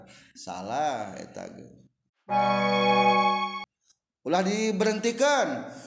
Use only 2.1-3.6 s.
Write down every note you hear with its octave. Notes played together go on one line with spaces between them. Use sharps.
B2 G3 G#5 C#6